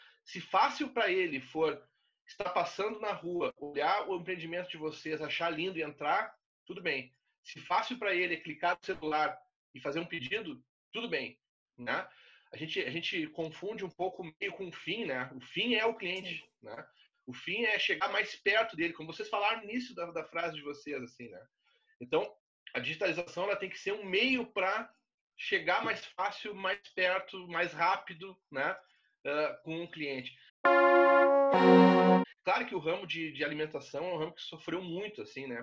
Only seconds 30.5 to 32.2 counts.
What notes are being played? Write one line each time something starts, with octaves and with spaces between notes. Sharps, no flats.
C#4 F4
F#3 C4 A#4